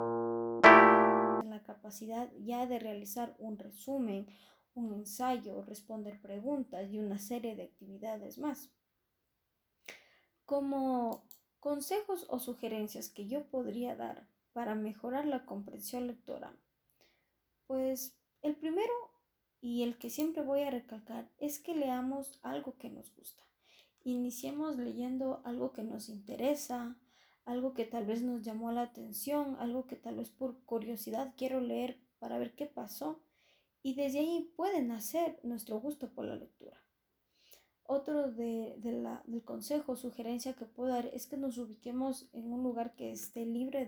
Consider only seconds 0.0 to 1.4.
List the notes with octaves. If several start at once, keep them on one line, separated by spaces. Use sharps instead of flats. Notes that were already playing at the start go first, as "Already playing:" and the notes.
Already playing: A#2
A#2 A3 E4 G4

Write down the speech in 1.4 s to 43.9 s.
en la capacidad ya de realizar un resumen, un ensayo, responder preguntas y una serie de actividades más. Como Consejos o sugerencias que yo podría dar para mejorar la comprensión lectora. Pues el primero y el que siempre voy a recalcar es que leamos algo que nos gusta. Iniciemos leyendo algo que nos interesa, algo que tal vez nos llamó la atención, algo que tal vez por curiosidad quiero leer para ver qué pasó y desde ahí puede nacer nuestro gusto por la lectura. Otro de, la, del consejo sugerencia que puedo dar es que nos ubiquemos en un lugar que esté libre